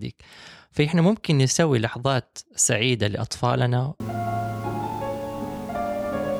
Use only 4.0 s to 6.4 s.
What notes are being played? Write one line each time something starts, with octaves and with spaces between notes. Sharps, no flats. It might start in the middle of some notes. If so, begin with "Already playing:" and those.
Already playing: A2 F3 G#3 B3
F5
F5
D3 F#3 A3 G#5
A5
C#5
D3 G#3 B3
F5
D5
D5
D5
D3 G#3 B3 C#5
C#5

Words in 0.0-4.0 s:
هذيك فإحنا ممكن نسوي لحظات سعيدة لأطفالنا